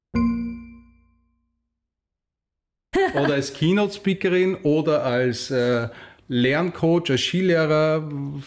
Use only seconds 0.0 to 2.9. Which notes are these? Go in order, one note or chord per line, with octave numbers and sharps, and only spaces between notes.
A#1 F2 A#3 C6 D7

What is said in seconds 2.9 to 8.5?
Oder als Keynote-Speakerin oder als äh, Lerncoach, als Skilehrer?